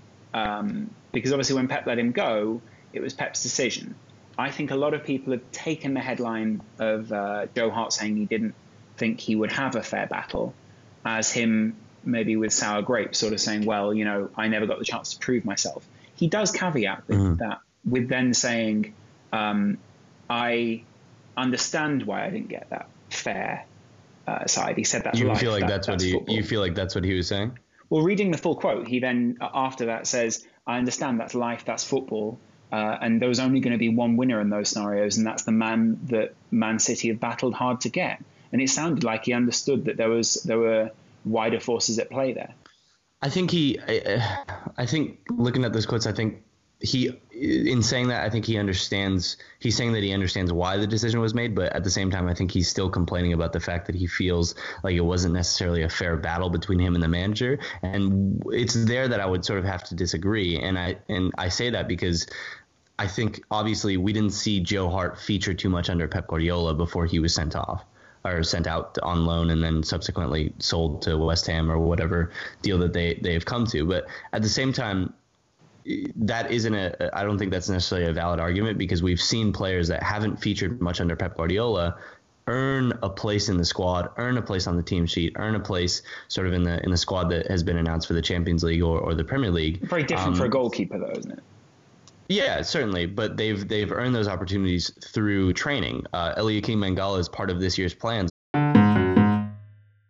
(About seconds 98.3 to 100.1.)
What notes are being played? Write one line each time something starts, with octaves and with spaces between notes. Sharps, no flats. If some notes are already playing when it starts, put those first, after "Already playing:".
D3
G#2
F#2
G#2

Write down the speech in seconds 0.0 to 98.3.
Um, because obviously, when Pep let him go, it was Pep's decision. I think a lot of people have taken the headline of uh, Joe Hart saying he didn't think he would have a fair battle as him maybe with sour grapes, sort of saying, well, you know, I never got the chance to prove myself. He does caveat mm. that with then saying, um, I understand why I didn't get that fair uh, side. He said that. You feel like that, that's, that's, what he. Football. You feel like that's what he was saying. Well, reading the full quote, he then after that says, I understand that's life, that's football, uh, and there was only going to be one winner in those scenarios, and that's the man that Man City have battled hard to get. And it sounded like he understood that there was there were wider forces at play there. I think he, I, I think looking at those quotes, I think he in saying that i think he understands he's saying that he understands why the decision was made but at the same time i think he's still complaining about the fact that he feels like it wasn't necessarily a fair battle between him and the manager and it's there that i would sort of have to disagree and i and i say that because i think obviously we didn't see joe hart feature too much under pep guardiola before he was sent off or sent out on loan and then subsequently sold to west ham or whatever deal that they they've come to but at the same time that isn't a I don't think that's necessarily a valid argument because we've seen players that haven't featured much under Pep Guardiola earn a place in the squad, earn a place on the team sheet, earn a place sort of in the in the squad that has been announced for the Champions League or, or the Premier League. Very different um, for a goalkeeper though, isn't it? Yeah, certainly, but they've they've earned those opportunities through training. Uh, King Mangala is part of this year's plans.